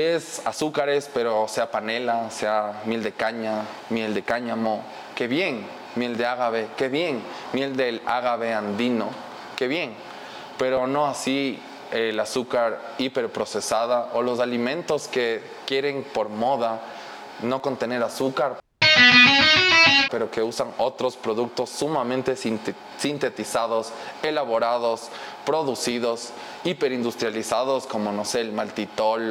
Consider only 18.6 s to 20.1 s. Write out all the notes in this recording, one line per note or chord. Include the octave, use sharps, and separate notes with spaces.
D#4
B3
B3
C#4
D#4
F#4
E4
C#4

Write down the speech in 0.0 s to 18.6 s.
es azúcares, pero sea panela, sea miel de caña, miel de cáñamo, qué bien. Miel de ágave, qué bien. Miel del ágave andino, qué bien. Pero no así el azúcar hiperprocesada o los alimentos que quieren por moda no contener azúcar,